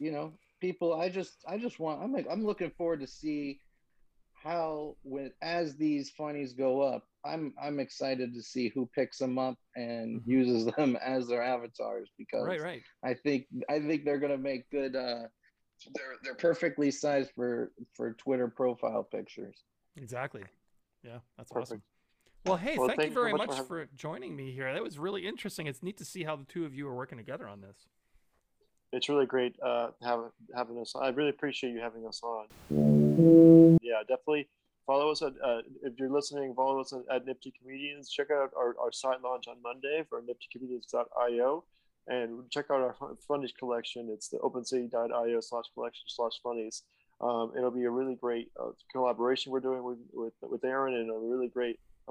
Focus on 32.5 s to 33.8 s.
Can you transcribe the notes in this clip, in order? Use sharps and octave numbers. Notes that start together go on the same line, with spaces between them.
D2
E3